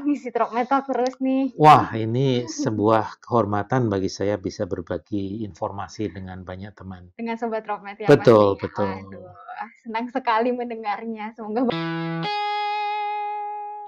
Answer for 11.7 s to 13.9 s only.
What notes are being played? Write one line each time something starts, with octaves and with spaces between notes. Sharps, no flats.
E3
G#4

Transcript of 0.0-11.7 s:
ngisi Dropmet Talk terus nih? Wah, ini sebuah kehormatan bagi saya bisa berbagi informasi dengan banyak teman. Dengan Sobat Dropmet ya Betul, pasti. betul. Aduh, senang sekali mendengarnya. Semoga